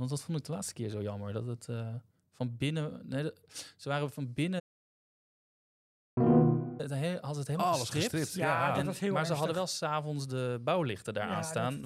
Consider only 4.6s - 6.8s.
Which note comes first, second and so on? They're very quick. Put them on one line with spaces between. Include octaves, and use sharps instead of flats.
B2 A#3 D#3 F4 B3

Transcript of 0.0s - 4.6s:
Want dat vond ik de laatste keer zo jammer. Dat het eh, van binnen... Nee, de- ze waren van binnen...